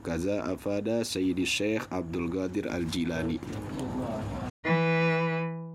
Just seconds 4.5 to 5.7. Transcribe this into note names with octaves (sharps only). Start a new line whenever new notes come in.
E3 B4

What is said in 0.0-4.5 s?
kaza afada sayyidi syekh Abdul Qadir Al-Jilani.